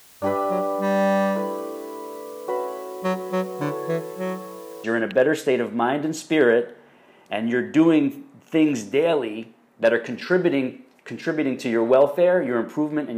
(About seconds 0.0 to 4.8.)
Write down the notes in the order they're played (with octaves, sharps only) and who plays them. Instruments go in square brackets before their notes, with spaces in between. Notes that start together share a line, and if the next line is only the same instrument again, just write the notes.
[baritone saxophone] G2 [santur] D4 G4 B4 E5
[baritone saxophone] F#3
G3
[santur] A3 E4 B4
C#4 F#4 B4 E5
[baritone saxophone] F#3
F#3
[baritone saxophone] D3 [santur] E4 A4 C#5
[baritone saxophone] E3
F#3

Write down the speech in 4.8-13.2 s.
You're in a better state of mind and spirit, and you're doing things daily that are contributing contributing to your welfare, your improvement, and